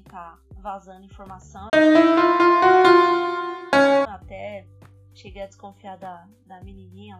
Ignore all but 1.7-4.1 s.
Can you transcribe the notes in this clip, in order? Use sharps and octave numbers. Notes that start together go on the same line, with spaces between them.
D#4
E4
F4
F4
F#4
F4
C#4